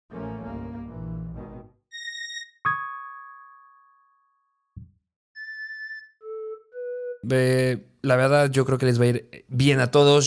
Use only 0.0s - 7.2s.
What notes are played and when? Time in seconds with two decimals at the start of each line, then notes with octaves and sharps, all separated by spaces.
0.12 A1 A2 F3 A3 A#3 C#4
0.41 G1 C2 A#3
0.87 A#1 E3
1.33 G#1 B2 D#3
1.90 A#6
2.65 C#6 D#6 G#6
5.36 A6
6.22 A4
6.73 B4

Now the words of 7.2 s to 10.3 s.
Eh, la verdad, yo creo que les va a ir bien a todos.